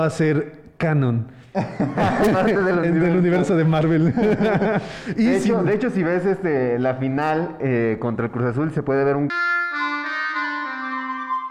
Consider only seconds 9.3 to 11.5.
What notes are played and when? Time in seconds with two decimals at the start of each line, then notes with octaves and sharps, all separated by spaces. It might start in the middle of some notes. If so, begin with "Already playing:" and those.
Already playing: F4
9.72 D4 D6
9.79 C6
9.87 D6
10.04 D#4
10.34 D4 C6
10.42 B5
10.48 C6
10.65 C4
10.82 D6
10.89 C6
10.97 B5
11.07 C6
11.17 D6
11.28 C6